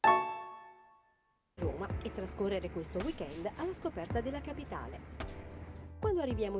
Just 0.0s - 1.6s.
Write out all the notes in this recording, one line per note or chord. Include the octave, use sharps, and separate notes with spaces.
A5 C#6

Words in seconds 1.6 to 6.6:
Roma e trascorrere questo weekend alla scoperta della capitale. Quando arriviamo